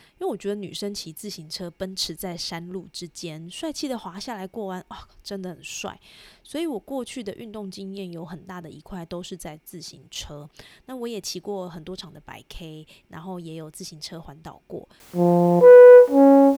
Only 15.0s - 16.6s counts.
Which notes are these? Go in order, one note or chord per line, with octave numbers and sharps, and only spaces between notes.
F3
B4
C#4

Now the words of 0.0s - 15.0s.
因为我觉得女生骑自行车奔驰在山路之间，帅气的滑下来过弯，啊，真的很帅。所以我过去的运动经验有很大的一块都是在自行车。那我也骑过很多场的百 K，然后也有自行车环岛过。